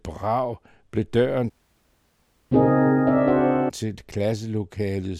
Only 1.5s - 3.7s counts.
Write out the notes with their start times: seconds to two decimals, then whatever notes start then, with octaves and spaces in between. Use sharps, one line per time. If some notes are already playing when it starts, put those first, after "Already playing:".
2.51 C#3 C4 D#4 G#4 A#4 D#5
3.07 C4 D4 D5 E5
3.27 F#4 C5 D5 F#5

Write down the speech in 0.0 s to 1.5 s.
brag blev døren